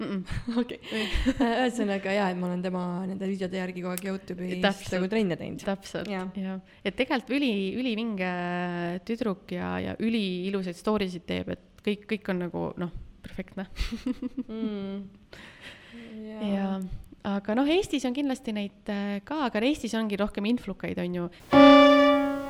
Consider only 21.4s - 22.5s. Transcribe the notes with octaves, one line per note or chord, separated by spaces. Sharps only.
C#4 D5